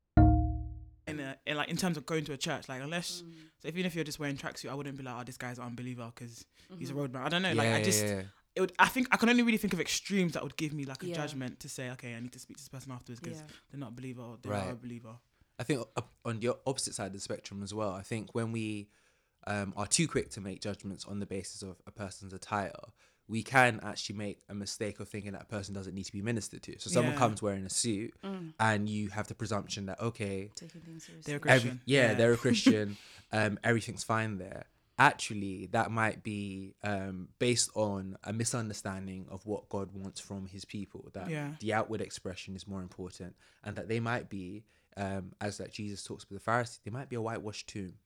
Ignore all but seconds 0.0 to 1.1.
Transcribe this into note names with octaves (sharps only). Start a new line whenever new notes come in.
A1 D2 A2 D#4 F5